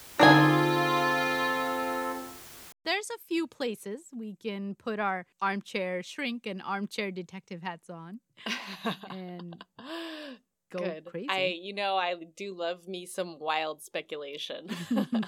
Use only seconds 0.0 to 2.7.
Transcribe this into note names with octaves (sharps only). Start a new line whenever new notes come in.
D3 C4 D4 D#4 F4 G#4 A4 G#5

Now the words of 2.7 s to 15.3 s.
There's a few places we can put our armchair shrink and armchair detective hats on. And go Good. crazy. I, you know, I do love me some wild speculation.